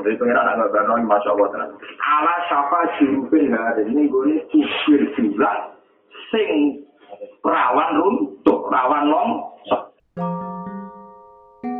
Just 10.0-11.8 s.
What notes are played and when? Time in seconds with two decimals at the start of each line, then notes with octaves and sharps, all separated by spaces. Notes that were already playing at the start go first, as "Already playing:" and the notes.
10.17 F3 G#4 C5 F5 A#5 D6
10.41 F#3
10.66 G3
11.64 B3 G#4 F#5